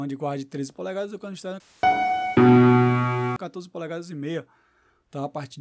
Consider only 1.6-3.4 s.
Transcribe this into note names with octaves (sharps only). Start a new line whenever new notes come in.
F#5
B2